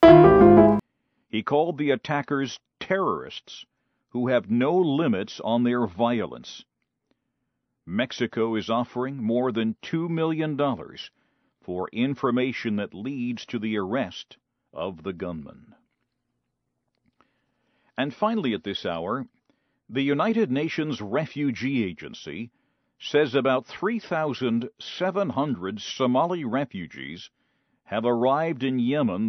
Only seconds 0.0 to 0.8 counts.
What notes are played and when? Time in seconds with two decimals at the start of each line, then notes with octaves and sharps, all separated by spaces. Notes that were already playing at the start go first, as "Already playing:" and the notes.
0.03 E4
0.08 D#3 F4
0.24 G#1 G4
0.41 G#2 F4
0.57 G#3 E4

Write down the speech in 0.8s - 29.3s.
He called the attackers terrorists who have no limits on their violence. Mexico is offering more than $2 million for information that leads to the arrest of the gunman. And finally, at this hour, the United Nations Refugee Agency says about 3,700 Somali refugees have arrived in Yemen